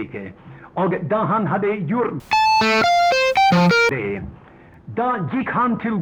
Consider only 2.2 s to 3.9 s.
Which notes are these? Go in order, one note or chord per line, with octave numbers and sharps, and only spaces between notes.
A5
A3
F5
C5
G5
F3
A#4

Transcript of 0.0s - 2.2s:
ikke. Og da han hadde gjort